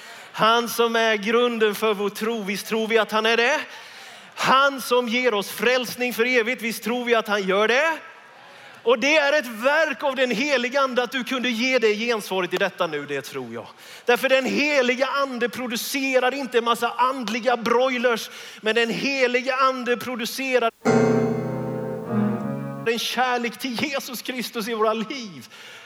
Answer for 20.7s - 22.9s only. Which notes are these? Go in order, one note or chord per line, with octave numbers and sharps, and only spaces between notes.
E2 A2 C3 A#3
C3
B2 G#3 A#3
C#3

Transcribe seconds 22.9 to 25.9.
en kärlek till Jesus Kristus i våra liv.